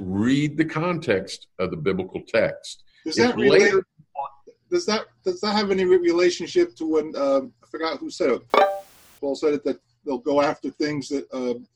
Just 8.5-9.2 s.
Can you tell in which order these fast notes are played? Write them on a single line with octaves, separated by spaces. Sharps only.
C#5 D5 G5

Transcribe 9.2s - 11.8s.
Paul said it that they'll go after things that uh,